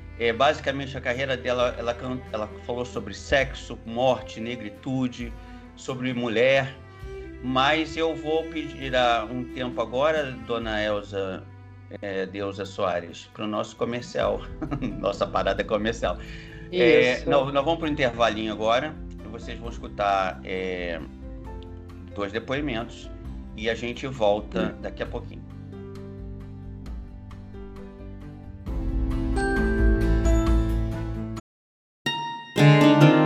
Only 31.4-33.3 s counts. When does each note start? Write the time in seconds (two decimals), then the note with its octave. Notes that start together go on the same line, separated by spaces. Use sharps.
32.06 A#5
32.56 D3 G#3 C5
32.81 D4 D#4
33.01 D#3 C4 F4